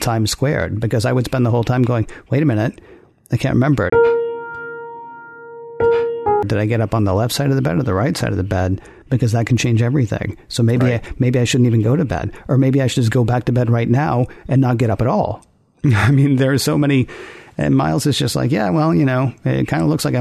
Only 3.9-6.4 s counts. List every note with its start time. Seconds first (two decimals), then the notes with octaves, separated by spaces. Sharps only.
3.92 A#4
5.80 A#4
6.26 G#4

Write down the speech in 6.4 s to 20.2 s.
Did I get up on the left side of the bed or the right side of the bed? Because that can change everything. So maybe right. I, maybe I shouldn't even go to bed, or maybe I should just go back to bed right now and not get up at all. I mean, there are so many. And Miles is just like, yeah, well, you know, it kind of looks like I